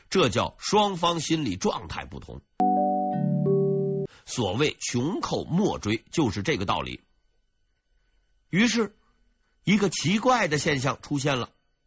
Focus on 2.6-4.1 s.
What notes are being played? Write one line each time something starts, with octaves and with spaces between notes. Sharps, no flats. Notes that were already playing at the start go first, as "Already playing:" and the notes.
Already playing: G3 B3 D4 G4 B4 F#5
D5
D3 F#3 A3
G4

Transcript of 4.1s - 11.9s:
所谓穷寇莫追，就是这个道理。于是，一个奇怪的现象出现了：